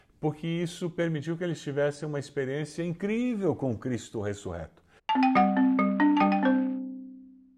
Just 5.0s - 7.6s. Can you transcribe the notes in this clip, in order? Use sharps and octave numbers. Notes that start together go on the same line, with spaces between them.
A5
C4
G5
G3 F#5
C4
G3
D4
A5
G3 G5
G5
C4 C5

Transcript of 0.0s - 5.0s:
porque isso permitiu que eles tivessem uma experiência incrível com Cristo ressurreto.